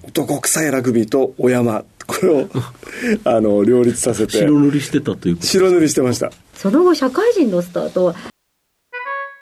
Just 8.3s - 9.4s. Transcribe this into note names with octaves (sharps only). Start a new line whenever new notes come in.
B4
B5
C#5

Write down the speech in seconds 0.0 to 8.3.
男臭いラグビーとお山。これをあの両立させて。白塗りしてたという白塗りしてました。その後社会人のスタートは